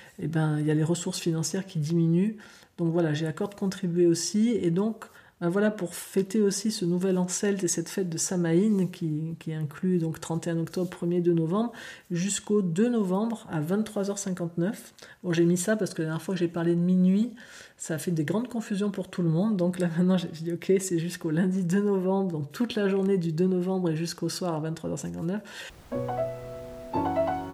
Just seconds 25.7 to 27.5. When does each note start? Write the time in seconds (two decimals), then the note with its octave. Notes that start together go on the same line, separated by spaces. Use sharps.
25.92 B2 B3 C#5
26.08 F#5
26.17 E5
26.93 F#2 E3 C#4 A5
27.05 F#5
27.16 E5
27.27 F#5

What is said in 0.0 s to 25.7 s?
eh ben, il y a les ressources financières qui diminuent. Donc voilà, j'ai à de contribuer aussi. Et donc, ben voilà, pour fêter aussi ce nouvel an et cette fête de Samaïn qui, qui inclut donc 31 octobre, 1er 2 novembre, jusqu'au 2 novembre à 23h59. Bon, j'ai mis ça parce que la dernière fois que j'ai parlé de minuit, ça a fait des grandes confusions pour tout le monde. Donc là maintenant, j'ai dit ok, c'est jusqu'au lundi 2 novembre, donc toute la journée du 2 novembre et jusqu'au soir à 23h59.